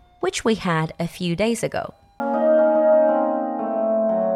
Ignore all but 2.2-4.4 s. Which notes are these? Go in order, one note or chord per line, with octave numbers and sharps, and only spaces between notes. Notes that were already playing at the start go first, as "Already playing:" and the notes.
Already playing: A#3 C#4
D#4
C#4
D#4
C#4
C4
A3
F#3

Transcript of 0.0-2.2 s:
which we had a few days ago.